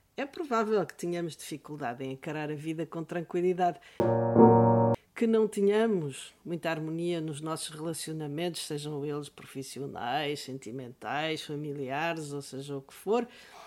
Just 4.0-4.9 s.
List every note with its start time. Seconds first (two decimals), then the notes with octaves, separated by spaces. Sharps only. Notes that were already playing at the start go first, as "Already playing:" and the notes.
Already playing: A#2 F#3 A#3
4.36 A#2 F#3 A#3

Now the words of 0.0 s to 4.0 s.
é provável que tenhamos dificuldade em encarar a vida com tranquilidade